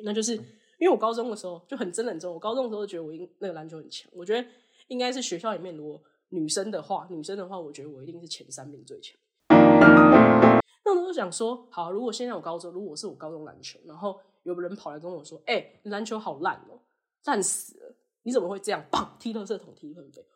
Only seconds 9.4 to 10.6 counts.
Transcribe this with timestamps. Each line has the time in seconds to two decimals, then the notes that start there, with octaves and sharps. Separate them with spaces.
9.50 F2 D#3 A#3 D4
9.81 F2 D#3 A#3 D4 F6
9.97 D#6
10.12 A#2 A3 C4
10.42 A#2 A3 C4